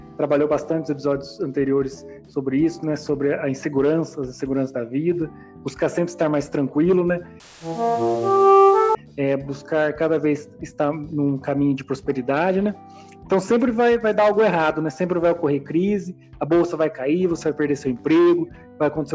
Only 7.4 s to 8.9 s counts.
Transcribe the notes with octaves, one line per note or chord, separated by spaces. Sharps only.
E3
A#3
A#2
G4
G4
A4